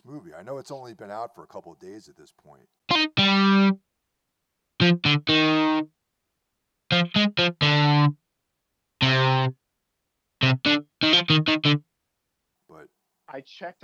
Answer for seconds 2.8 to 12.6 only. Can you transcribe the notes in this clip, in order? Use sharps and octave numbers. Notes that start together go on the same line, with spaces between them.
F4
D#4
G3
F3
D3
D#3
F3
G#3
F3
D3
C3
C3
D3
D#3
F3
D#3
D#3
D3